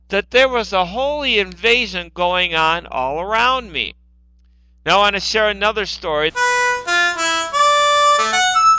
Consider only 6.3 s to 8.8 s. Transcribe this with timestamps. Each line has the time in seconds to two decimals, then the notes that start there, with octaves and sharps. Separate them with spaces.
6.36 B4
6.87 F4
7.17 E4
7.53 D5
8.19 A3
8.33 F#5
8.55 E6